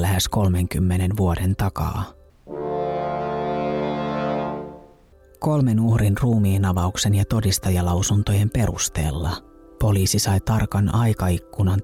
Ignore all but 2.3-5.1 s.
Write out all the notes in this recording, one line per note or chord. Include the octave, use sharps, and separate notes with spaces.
D2 F3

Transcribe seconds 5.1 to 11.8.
Kolmen uhrin ruumiinavauksen ja todistajalausuntojen perusteella– Poliisi sai tarkan aikaikkunan